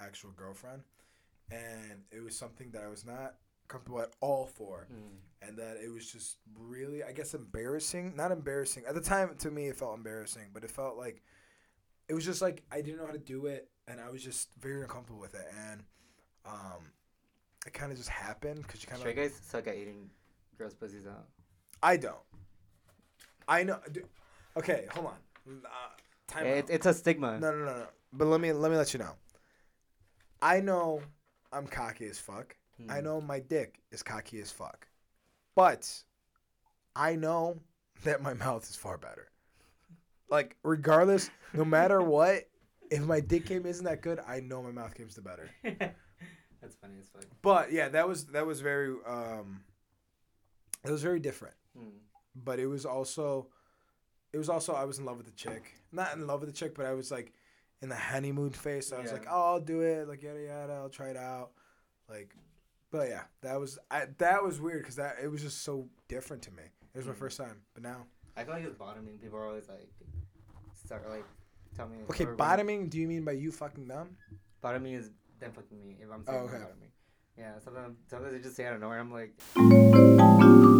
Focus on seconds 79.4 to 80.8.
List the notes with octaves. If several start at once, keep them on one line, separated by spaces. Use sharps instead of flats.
A2 G3 A3 C4 F4
C#5
C4 E4 G4 C5 D5
F3 G#3 G5 A5 D#6
B3 C#4 D4 F4 G4
D6 D#6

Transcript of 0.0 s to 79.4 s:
actual girlfriend, and it was something that I was not comfortable at all for, Mm. and that it was just really, I guess, embarrassing. Not embarrassing at the time. To me, it felt embarrassing, but it felt like it was just like I didn't know how to do it, and I was just very uncomfortable with it, and um, it kind of just happened because you kind Straight of. guys suck at eating girls' pussies out. I don't. I know. Okay, hold on. Uh, time It, out. it's a stigma. No, no, no, no. but let me let me let you know. I know I'm cocky as fuck. Hmm. I know my dick is cocky as fuck. But I know that my mouth is far better. Like regardless, no matter what, if my dick game isn't that good, I know my mouth game's the better. That's funny as fuck. But yeah, that was that was very um it was very different. Hmm. But it was also it was also I was in love with the chick. Not in love with the chick, but I was like in the honeymoon phase. So I was Yeah. like, "Oh, I'll do it." Like yada yada, I'll try it out. Like but yeah, that was I, that was weird cuz that it was just so different to me. It was my Mhm. first time. But now I feel like it's bottoming. People are always like, start like, tell me. Okay, or when- bottoming, do you mean by you fucking them? Bottoming is them fucking me. If I'm saying Oh, okay. bottoming. Yeah, sometimes sometimes they just say out of nowhere. I'm like,